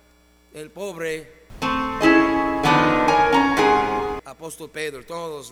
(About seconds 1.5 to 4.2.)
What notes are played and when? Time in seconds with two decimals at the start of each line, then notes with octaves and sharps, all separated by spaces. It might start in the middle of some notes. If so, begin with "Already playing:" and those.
1.62 A3 C4
2.01 C#4 E4 G#4 D#5
2.63 D3 D#3 F3 B3 D4 D#4
3.08 A#4 C#5 G#5
3.32 C#4 A#5
3.57 G#2 C3 G#4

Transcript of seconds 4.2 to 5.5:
apóstol Pedro, todos